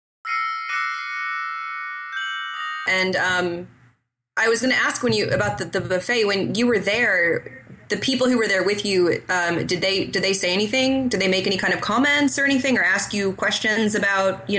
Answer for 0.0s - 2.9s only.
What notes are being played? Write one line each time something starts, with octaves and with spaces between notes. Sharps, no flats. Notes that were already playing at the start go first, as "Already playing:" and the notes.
E6 F6 A#6 C7 C#7 D#7
D6 E6 F#6 A#6 C#7 D#7
C7
G6 F#7
D#6 A#6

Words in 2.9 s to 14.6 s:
And um, I was going to ask when you about the, the buffet when you were there. The people who were there with you, um, did they did they say anything? Did they make any kind of comments or anything, or ask you questions about you